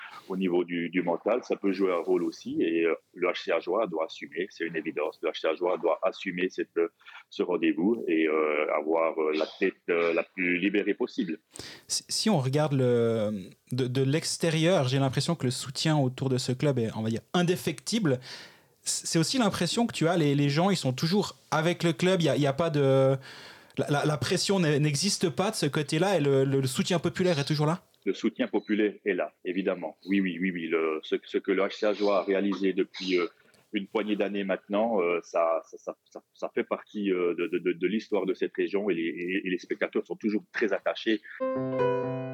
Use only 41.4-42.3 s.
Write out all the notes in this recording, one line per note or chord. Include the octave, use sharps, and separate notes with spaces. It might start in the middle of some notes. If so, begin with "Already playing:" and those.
Already playing: C4 C5
C3
C5
C3 B4
C3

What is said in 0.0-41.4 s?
au niveau du, du, mental, ça peut jouer un rôle aussi. Et euh, le HCA Joie doit assumer, c'est une évidence. Le HCA doit assumer cette, ce rendez-vous et avoir la tête la plus libérée possible. Si on regarde le, de, de l'extérieur, j'ai l'impression que le soutien autour de ce club est, on va dire, indéfectible c'est aussi l'impression que tu as, les, gens, ils sont toujours avec le club, il n'y a, pas de... La, pression n'existe pas de ce côté-là et le, soutien populaire est toujours là? Le soutien populaire est là, évidemment. Oui, oui, oui, oui. Ce, que le HCA a réalisé depuis euh, une poignée d'années maintenant, euh, ça, fait partie euh, de, l'histoire de cette région et les, spectateurs sont toujours très attachés